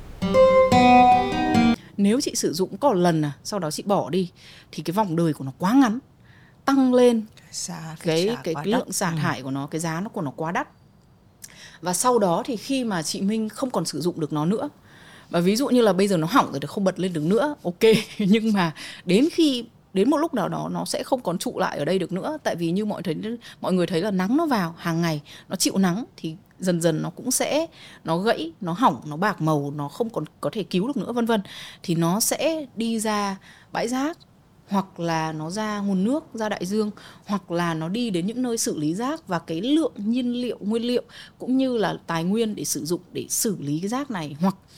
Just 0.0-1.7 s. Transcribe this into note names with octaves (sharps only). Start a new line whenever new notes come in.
G3
C5
B3
G4
D#4
A#3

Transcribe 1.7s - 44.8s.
Nếu chị sử dụng có lần à sau đó chị bỏ đi thì cái vòng đời của nó quá ngắn tăng lên. Xa, cái cái, cái lượng xả ừ. thải của nó cái giá nó của nó quá đắt. Và sau đó thì khi mà chị Minh không còn sử dụng được nó nữa và ví dụ như là bây giờ nó hỏng rồi thì không bật lên được nữa ok. Nhưng mà đến khi đến một lúc nào đó nó sẽ không còn trụ lại ở đây được nữa. Tại vì như mọi thấy, mọi người thấy là nắng nó vào, hàng ngày nó chịu nắng thì dần dần nó cũng sẽ, nó gãy, nó hỏng, nó bạc màu, nó không còn có thể cứu được nữa, vân vân. Thì nó sẽ đi ra bãi rác, hoặc là nó ra nguồn nước, ra đại dương, hoặc là nó đi đến những nơi xử lý rác. Và cái lượng nhiên liệu, nguyên liệu cũng như là tài nguyên để sử dụng để xử lý cái rác này, hoặc